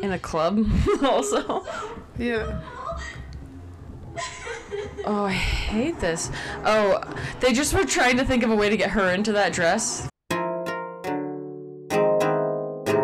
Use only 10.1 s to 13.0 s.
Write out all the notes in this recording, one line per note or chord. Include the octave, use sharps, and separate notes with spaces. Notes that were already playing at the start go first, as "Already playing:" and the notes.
F3 E4 F4 A#4 G#5
F4 A#4
D3 F#3
D#3 F3 G#3 C4
D#3 B3 C4 E4
A2 C3 D#3 G#3 A#3